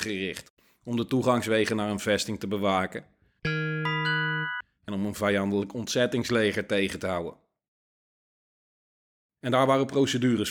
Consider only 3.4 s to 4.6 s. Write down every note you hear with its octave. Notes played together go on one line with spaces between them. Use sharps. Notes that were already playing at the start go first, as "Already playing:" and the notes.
D#3 F6 G#6
B5 D#6 B6
F#6 G#6 F#7